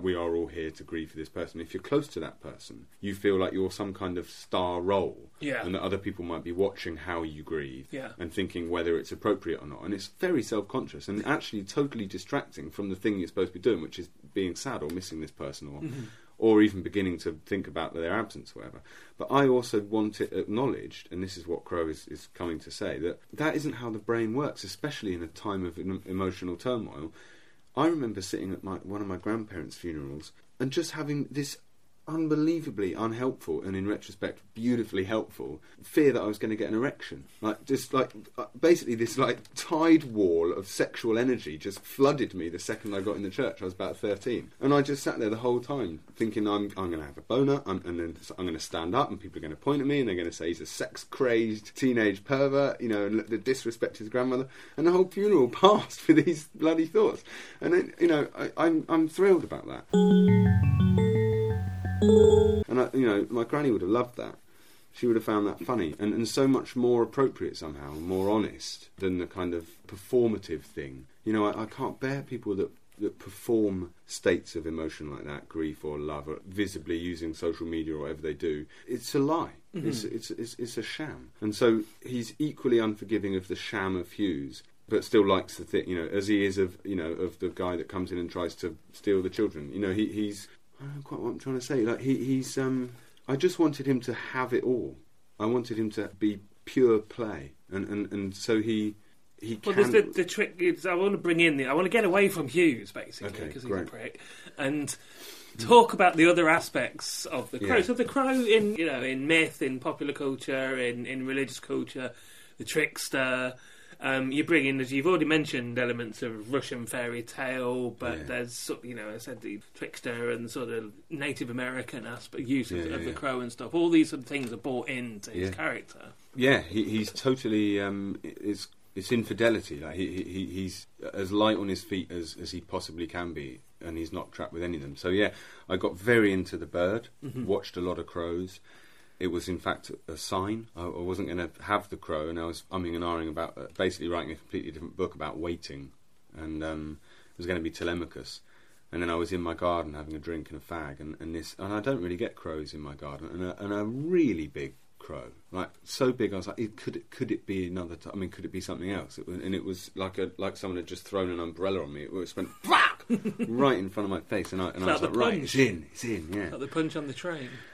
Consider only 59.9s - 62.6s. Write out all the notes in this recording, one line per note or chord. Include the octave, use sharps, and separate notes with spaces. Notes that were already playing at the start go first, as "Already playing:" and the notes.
F#3 G#4
F#3
A2
F#2
C#3
F#3
A2 A4
A2
A2
F#2
F#2
F#2
G#3 G#4
A4
G#4
E2 A4
G#4
E2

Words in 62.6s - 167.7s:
And I, you know my granny would have loved that she would have found that funny and, and so much more appropriate somehow, more honest than the kind of performative thing. You know, I, I can't bear people that, that perform states of emotion like that, grief or love, or visibly using social media or whatever they do. It's a lie. It's, it's, it's, it's a sham. And so he's equally unforgiving of the sham of Hughes. But still likes the thing, you know, as he is of, you know, of the guy that comes in and tries to steal the children. You know, he, he's, I don't know quite what I'm trying to say. Like he, he's, um, I just wanted him to have it all. I wanted him to be pure play, and and, and so he he Well, can. the, the trick is I want to bring in the I want to get away from Hughes basically Okay, because he's great. a prick and talk about the other aspects of the crow. Yeah. So the crow in you know in myth, in popular culture, in in religious culture, the trickster. Um, you bring in, as you've already mentioned, elements of Russian fairy tale, but Yeah. there's you know, I said the trickster and sort of Native American aspect use of, Yeah, of the crow and stuff. All these sort of things are brought into his character. Yeah, he, he's totally. Um, it's it's infidelity. Like he, he he's as light on his feet as, as he possibly can be, and he's not trapped with any of them. So yeah, I got very into the bird. Mhm. Watched a lot of crows. It was in fact a sign. I, I wasn't going to have the crow, and I was umming and ahhing about uh, basically writing a completely different book about waiting, and um, it was going to be Telemachus. And then I was in my garden having a drink and a fag, and, and this, and I don't really get crows in my garden, and a, and a really big crow, like so big. I was like, it, could it could it be another? T- I mean, could it be something else? It was, and it was like a like someone had just thrown an umbrella on me. It was went right in front of my face, and I and It's I was like the right, punch. it's in, it's in, yeah. Like the punch on the train.